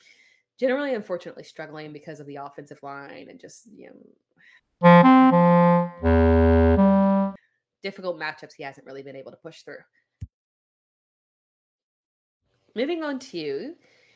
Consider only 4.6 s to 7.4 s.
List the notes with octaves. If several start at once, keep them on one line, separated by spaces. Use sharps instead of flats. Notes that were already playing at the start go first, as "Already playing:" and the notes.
F3
C4
F3
E2
G3